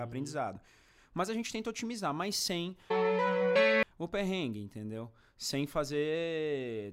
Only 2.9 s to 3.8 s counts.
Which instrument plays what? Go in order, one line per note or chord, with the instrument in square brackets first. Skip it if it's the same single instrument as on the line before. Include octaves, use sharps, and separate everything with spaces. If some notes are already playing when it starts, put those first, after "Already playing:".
Already playing: [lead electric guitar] F#3 [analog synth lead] A4
[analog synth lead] B4
[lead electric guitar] A3 [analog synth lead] C#5